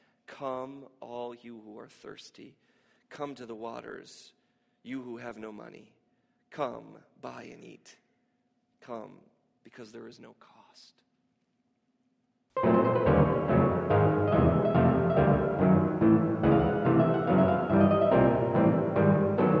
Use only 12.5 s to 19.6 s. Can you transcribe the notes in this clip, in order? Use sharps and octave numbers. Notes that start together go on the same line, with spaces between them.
C5
A#2 F#3 A3 C4 B4
C5
C5
B4
D#2 D3 G3 A#3 C#4 C#5
F2 C#3 F#3 A3 C#4
G#2 D#3 G#3 F5
D#5
E2 C3 E3 G#3 E5
E5
F2 C3 F3 A3 C4 F5
E5
D2 D3 G3 A#3 F5
F#2 D#3 F#3
A2 E3 A3
D2 C#3 E3 G#3 F#5
F5
F#5
C3 E3 A3 F5
E5
F#5
F#2 C#3 F#3 B3 F5
E5
F5
G2 E3 G3 E5
D#5
D#5
E5
C2 A#2 G3 C4 A#4
A2 E3 G3 C4
G#2 D#3 G3
D#3 F#3 B3 A4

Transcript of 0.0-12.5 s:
Come, all you who are thirsty. Come to the waters, you who have no money. Come, buy and eat. Come, because there is no cost